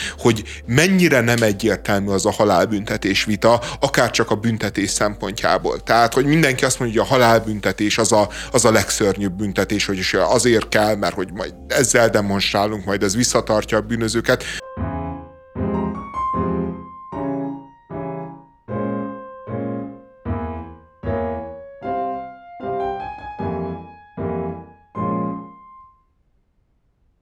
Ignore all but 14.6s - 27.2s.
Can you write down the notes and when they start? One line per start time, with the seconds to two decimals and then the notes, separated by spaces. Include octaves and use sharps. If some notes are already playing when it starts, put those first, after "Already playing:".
Already playing: C5
14.77 E2 C#3 E3
15.55 E2 C3 F3 G#3 C4
15.74 A#5
15.95 C#6
16.14 C6
16.33 E2 C3 F3 G#3 C4
17.12 C#3 E3 G3 C#4 A#5
17.90 C#3 E3 G3 C#4
18.68 A#2 G#3 C#4 C5
19.47 A#2 G#3 C#4
20.25 E2 E3 A#3
21.03 E2 E3 A#3 C#5
21.81 C3 G3 C4 F5
22.60 C3 G3 C4 F5
22.80 G5
23.00 G#5
23.18 G#5
23.39 F2 E3 G3 A#3 G#5
24.17 F2 E3 G3 A#3
24.95 A#2 F3 G#3 C#4 C6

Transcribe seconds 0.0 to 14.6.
hogy mennyire nem egyértelmű az a halálbüntetés vita, akár csak a büntetés szempontjából. Tehát, hogy mindenki azt mondja, hogy a halálbüntetés az a, az a legszörnyűbb büntetés, hogy is azért kell, mert hogy majd ezzel demonstrálunk, majd ez visszatartja a bűnözőket.